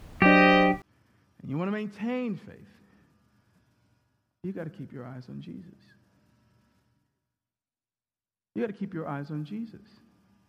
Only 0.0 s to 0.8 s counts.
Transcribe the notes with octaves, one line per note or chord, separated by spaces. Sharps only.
F#3 D4 G4 C5 D#5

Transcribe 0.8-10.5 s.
and you want to maintain faith, you got to keep your eyes on Jesus. You got to keep your eyes on Jesus.